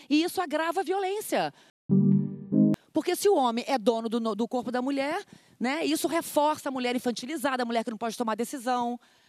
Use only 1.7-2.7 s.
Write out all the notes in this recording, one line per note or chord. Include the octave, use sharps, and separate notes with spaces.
D3 G3 A#3
D#3 G#3 C4 D#4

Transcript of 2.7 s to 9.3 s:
Porque se o homem é dono do, do corpo da mulher, né, isso reforça a mulher infantilizada, a mulher que não pode tomar decisão.